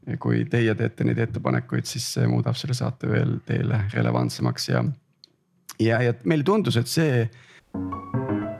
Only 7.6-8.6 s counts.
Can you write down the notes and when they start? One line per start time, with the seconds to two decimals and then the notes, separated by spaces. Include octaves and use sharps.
7.74 F#2
7.92 C#6
8.14 C3
8.29 G#2
8.42 E5